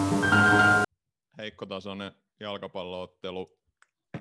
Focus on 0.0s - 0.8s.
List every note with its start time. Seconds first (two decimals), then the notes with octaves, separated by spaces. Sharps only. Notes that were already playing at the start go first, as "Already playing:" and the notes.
Already playing: G2
0.11 G2
0.23 G6
0.32 G#2 F6
0.46 G6
0.52 G#2
0.59 F6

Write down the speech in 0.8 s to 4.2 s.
heikkotasoinen jalkapalloottelu.